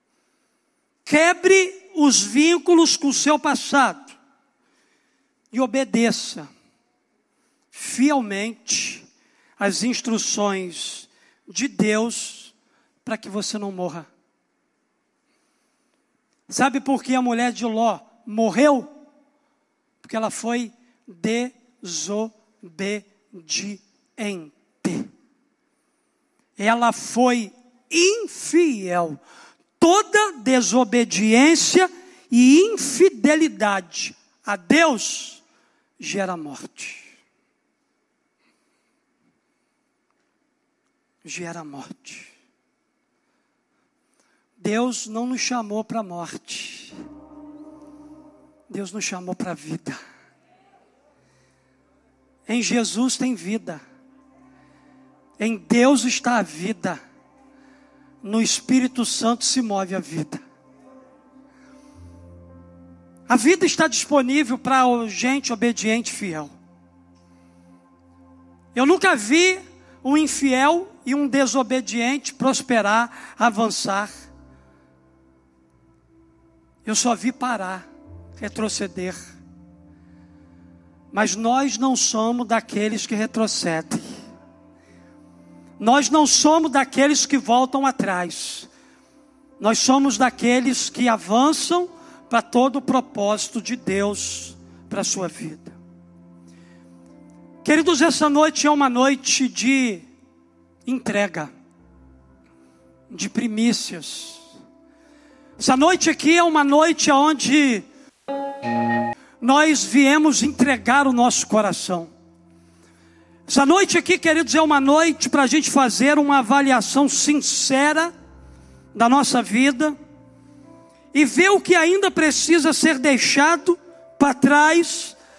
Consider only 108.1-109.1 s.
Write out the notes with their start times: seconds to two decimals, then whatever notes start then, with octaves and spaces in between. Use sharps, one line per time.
108.28 C#4
108.63 A#2 D#5 G#5